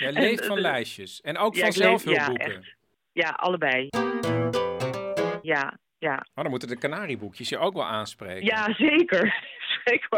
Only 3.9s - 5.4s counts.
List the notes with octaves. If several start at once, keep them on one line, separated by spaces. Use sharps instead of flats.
A#3 B3 G4
E2 A#2 E3
F2 G4 B4
C3 C4 F#4
G3
E3 F3 G#3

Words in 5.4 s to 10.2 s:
Ja, ja. Maar dan moeten de kanarieboekjes je ook wel aanspreken. Ja, zeker. Spreek me